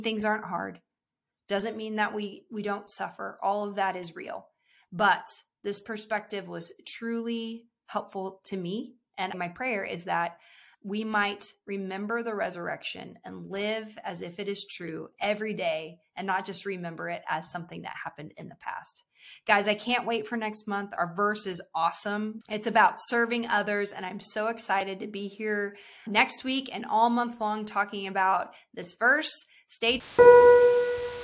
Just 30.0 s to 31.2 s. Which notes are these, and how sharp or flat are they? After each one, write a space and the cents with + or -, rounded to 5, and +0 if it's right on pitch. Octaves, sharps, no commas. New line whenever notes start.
B4 -25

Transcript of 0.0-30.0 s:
things aren't hard. Doesn't mean that we we don't suffer. All of that is real. But this perspective was truly helpful to me and my prayer is that we might remember the resurrection and live as if it is true every day and not just remember it as something that happened in the past. Guys, I can't wait for next month. Our verse is awesome. It's about serving others, and I'm so excited to be here next week and all month long talking about this verse. Stay